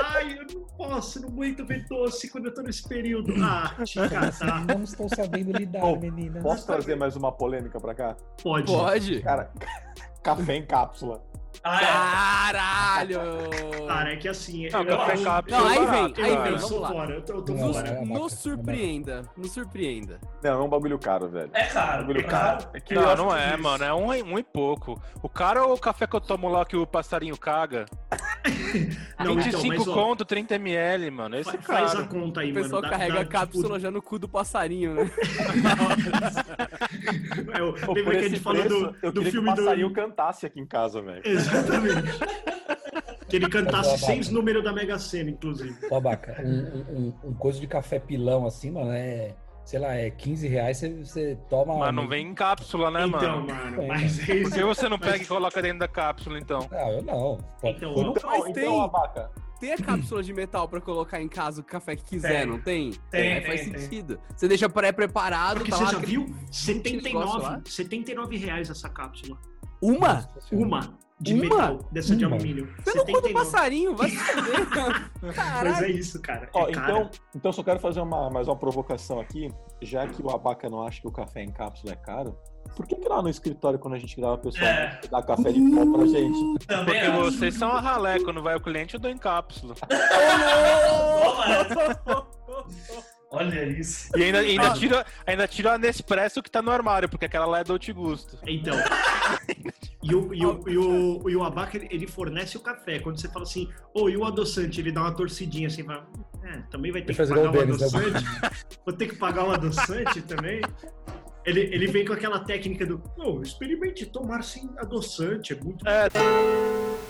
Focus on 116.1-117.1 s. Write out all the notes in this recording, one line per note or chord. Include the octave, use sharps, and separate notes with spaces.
G#3 B3 A4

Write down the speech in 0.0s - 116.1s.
ai, eu não posso, não aguento ver doce quando eu tô nesse período. Ah, te catar. Não estou sabendo lidar, menina. Posso trazer mais uma polêmica pra cá? Pode. Pode? Cara, café em cápsula. Ah, é. Caralho! Cara, é que assim. Não, eu, café eu- cápsula Não, aí é vem, aí eu, vem, eu sou fora, eu tô, eu tô Não, Nos, fora. é nos surpreenda, nos surpreenda. Não, é um bagulho caro, velho. É caro. Bagulho É caro. caro. É que Não, eu não é, isso- mano. É um, um e pouco. O cara ou o café que eu tomo lá que o passarinho caga? Não, 25 então, mas, ó, conto, 30 ml, mano. Esse é faz a caro. conta aí, O pessoal mano. dá- carrega dá, a cápsula tipo, já no cu do passarinho, né? É, eu- Pô, lembra que a gente falou do, eu do filme que o passarinho do. cantasse aqui em casa, velho. Exatamente. que ele cantasse seis Baca. números da Mega Sena, inclusive. Ó, Baca, um, um, um- um coisa de café pilão assim, mano, é. Sei lá, é 15 reais, você, você toma. Mas não vem em cápsula, né, então, mano? mano, É. mas é isso. Por que você não pega e coloca dentro da cápsula, então? Ah, eu não. Então, eu não- Então, Mas então tem. abaca. Tem a cápsula de metal pra colocar em casa o café que quiser, Tem. não tem? Tem, Aí faz tem, tem. sentido. Você deixa pré-preparado, Porque tá você lá já viu? 20 negócio 79, lá. 79 reais essa cápsula. Uma? Uma de Uma? metal, dessa de Uma? alumínio. Você no cu do 79. passarinho, vai se fuder. Mas é isso, cara. Ó, é então, então só quero fazer uma, mais uma provocação aqui. Já que o abaca não acha que o café em cápsula é caro, por que, que lá no escritório, quando a gente grava, o pessoal É. dá café de pó pra gente? Também Porque acho. vocês são a ralé. Quando vai o cliente, eu dou em cápsula. Olha isso. E ainda, ainda, Ah. tira, ainda tira a Nespresso que tá no armário, porque aquela lá é Dolce Gusto. Então. E o, e, o, e, o, e o abaca, ele- fornece o café. Quando você fala assim, ô, e o adoçante? Ele dá uma torcidinha assim, fala, é, também vai ter Ele que pagar o Denis, né? adoçante? Vou ter que pagar o adoçante também? Ele, ele vem com aquela técnica do, não, experimente tomar sem adoçante, é muito É,